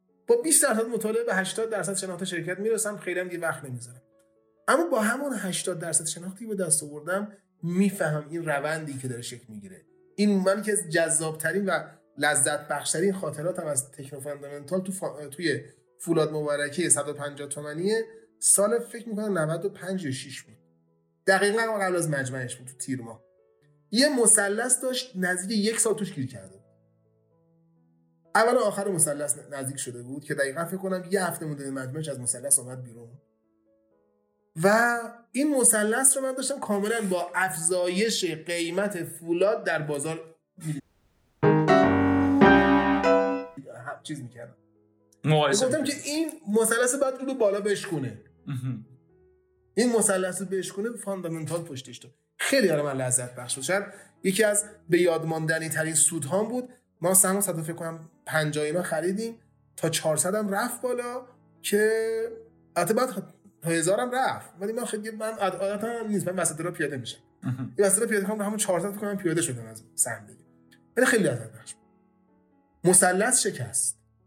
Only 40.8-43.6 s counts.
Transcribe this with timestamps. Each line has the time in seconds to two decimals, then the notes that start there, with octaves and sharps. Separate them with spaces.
41.43 D#3 G#3
41.68 G3 C#4 F#4 E5
41.83 F#1
42.41 C#2 C#3 G3 G5 G6
43.04 B4 E5